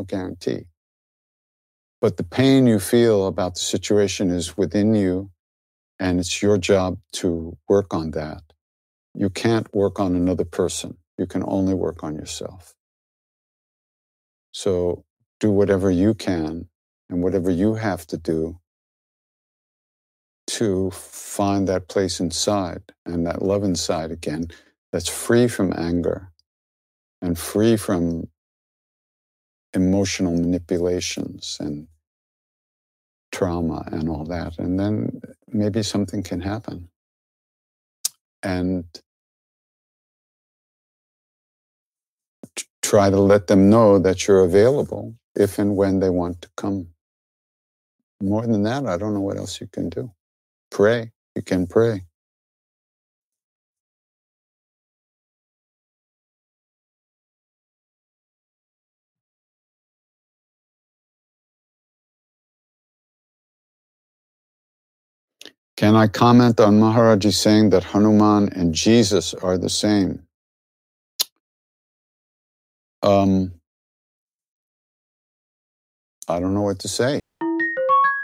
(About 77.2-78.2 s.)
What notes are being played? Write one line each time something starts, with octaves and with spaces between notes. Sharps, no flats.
E4
A#6
C5
C#6
G#6